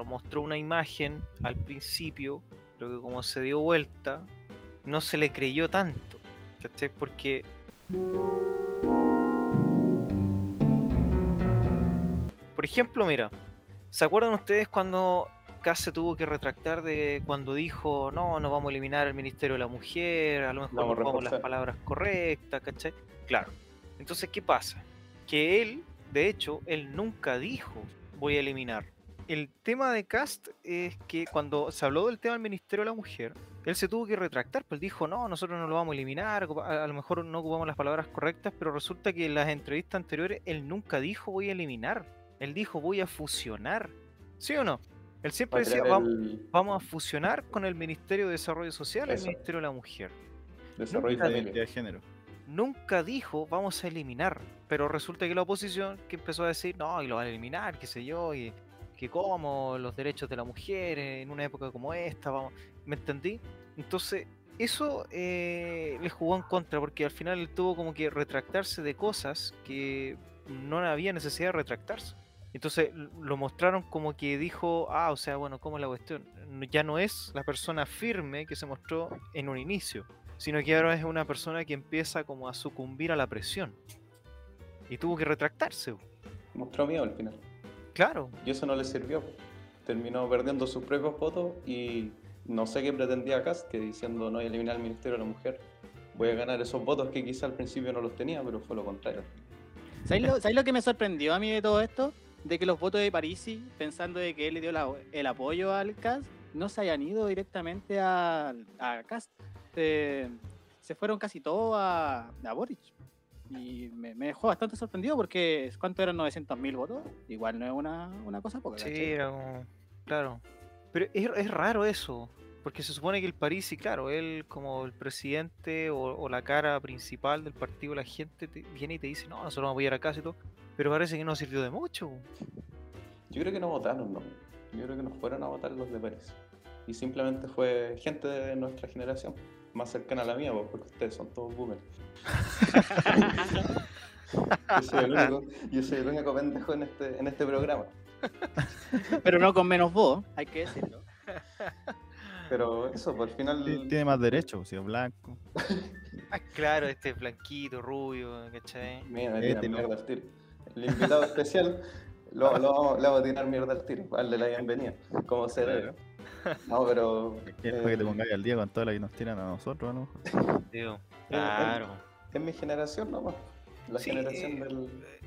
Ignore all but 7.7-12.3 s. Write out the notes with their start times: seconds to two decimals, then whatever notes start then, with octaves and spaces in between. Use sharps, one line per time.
7.90 F#3 F#4
8.13 G4 A#4
8.83 B3 C4 D#4 F4 G#4 A#4
9.52 B2 D3 F3 F#3 G#3 A3
10.10 G2
10.60 D3 A3 C4
10.90 C#2 B2 F3
11.11 B1 F3 F#3
11.39 A1 A#2 F#3
11.63 D#2 B2 F3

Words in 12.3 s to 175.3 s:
por ejemplo, mira, ¿se acuerdan ustedes cuando Kass se tuvo que retractar de cuando dijo, no, no vamos a eliminar el Ministerio de la Mujer, a lo mejor Vamos a no pongo las palabras correctas, ¿cachai? Claro. Entonces, ¿qué pasa? Que él, de hecho, él nunca dijo, voy a eliminar. El tema de Cast es que cuando se habló del tema del Ministerio de la Mujer, él se tuvo que retractar, pues dijo, no, nosotros no lo vamos a eliminar, a lo mejor no ocupamos las palabras correctas, pero resulta que en las entrevistas anteriores él nunca dijo voy a eliminar, él dijo voy a fusionar, ¿sí o no? Él siempre decía, vamos, a fusionar con el Ministerio de Desarrollo Social y el Eso. Ministerio de la Mujer. desarrollo nunca de género. Nunca dijo vamos a eliminar, pero resulta que la oposición que empezó a decir, no, y lo van a eliminar, qué sé yo, y que como los derechos de la mujer en una época como esta, vamos, ¿me entendí? Entonces, eso eh, le jugó en contra, porque al final tuvo como que retractarse de cosas que no había necesidad de retractarse. Entonces lo mostraron como que dijo, ah, o sea, bueno, ¿cómo es la cuestión? Ya no es la persona firme que se mostró en un inicio, sino que ahora es una persona que empieza como a sucumbir a la presión. Y tuvo que retractarse. Mostró miedo al final. Claro, Y eso no le sirvió. Terminó perdiendo sus propios votos y no sé qué pretendía Cast, que diciendo no voy a eliminar el Ministerio de la Mujer, voy a ganar esos votos que quizá al principio no los tenía, pero fue lo contrario. ¿Sabéis lo, sabéis lo que me sorprendió a mí de todo esto? De que los votos de Parisi, pensando de que él le dio la- el apoyo al CAS, no se hayan ido directamente a, a CAS. Se, se fueron casi todos a, a Boric. Y me, me dejó bastante sorprendido porque ¿cuánto eran 900.000 votos? Igual no es una, una cosa poca. sí, ¿cachai? era como- Claro. Pero es, es raro eso. Porque se supone que el París, y claro, él como el presidente o, o la cara principal del partido, la gente te- viene y te dice, no, nosotros vamos a apoyar a casa y todo. Pero parece que no sirvió de mucho. Yo creo que no votaron, no. Yo creo que no fueron a votar los de París. Y simplemente fue gente de nuestra generación, más cercana a la mía, pues, porque ustedes son todos boomers. yo, soy el único, yo soy el único pendejo en este, en este programa. Pero no con menos voz, hay que decirlo. Pero eso, por el final. Tiene más derecho, si es blanco. Ah, claro, este blanquito, rubio, ¿cachai? Mira, me tiran te- mierda al tiro. El invitado especial lo, lo vamos, le vamos a tirar mierda al tiro, darle la bienvenida, como se debe. No, pero. Es para que te eh, pongáis al día con todas las que nos tiran a nosotros, ¿no? Digo, claro. Es mi generación nomás. La Sí, generación eh, del.